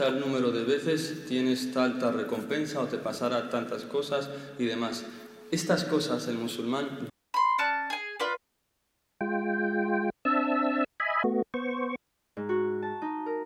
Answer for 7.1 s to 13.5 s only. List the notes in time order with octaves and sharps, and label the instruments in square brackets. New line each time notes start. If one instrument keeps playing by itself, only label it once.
[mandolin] B5 C6
C#4 D5 A5 F#6
G#4 G#5
F4 B4 D5
[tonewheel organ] G#3 F4 G5
C4 D4 E5 A5 E6
D#5 E5 G#5 B5
A3 B3 F#4
B3 C5 C#6
[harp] G#2
F#4
A5
D#4
A#4